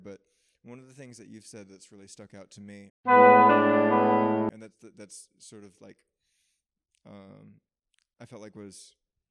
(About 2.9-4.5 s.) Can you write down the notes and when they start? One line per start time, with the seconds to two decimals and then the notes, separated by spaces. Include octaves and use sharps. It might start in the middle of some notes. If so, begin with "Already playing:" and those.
3.07 A2 G#3 B3 B4
3.49 D4 D5
3.91 B3 B4